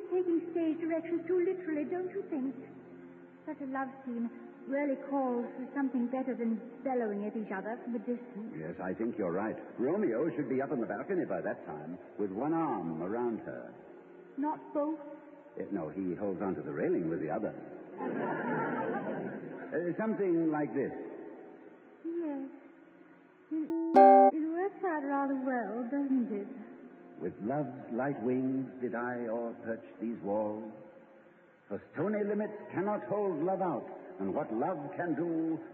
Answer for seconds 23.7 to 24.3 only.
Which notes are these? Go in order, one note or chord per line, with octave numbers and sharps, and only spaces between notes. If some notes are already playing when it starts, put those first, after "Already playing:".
Already playing: E4
C4 G4 D5 G5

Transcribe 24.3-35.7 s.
it works out rather well, doesn't it? With love's light wings did I o'erperch these walls. For stony limits cannot hold love out, and what love can do,